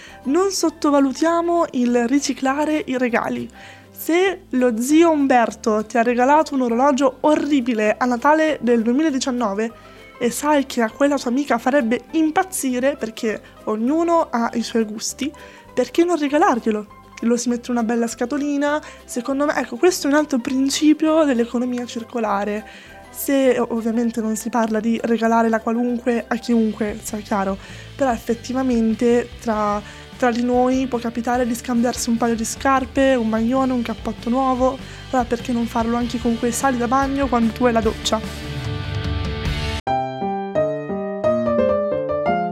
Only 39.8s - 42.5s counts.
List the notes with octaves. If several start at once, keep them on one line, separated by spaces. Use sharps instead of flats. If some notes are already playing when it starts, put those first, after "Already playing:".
C3 G5
G3
D3 D#5
G3
A#2 D#5
D5
G#3 C5
D5
D3 C5
D5
F3 G#3 F5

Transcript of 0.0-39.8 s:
non sottovalutiamo il riciclare i regali. Se lo zio Umberto ti ha regalato un orologio orribile a Natale del 2019 e sai che a quella tua amica farebbe impazzire perché ognuno ha i suoi gusti, perché non regalarglielo? Lo si mette in una bella scatolina. Secondo me, ecco, questo è un altro principio dell'economia circolare. Se ovviamente non si parla di regalare la qualunque a chiunque, sia chiaro, però effettivamente tra, tra di noi può capitare di scambiarsi un paio di scarpe, un maglione, un cappotto nuovo, allora perché non farlo anche con quei sali da bagno quando tu hai la doccia?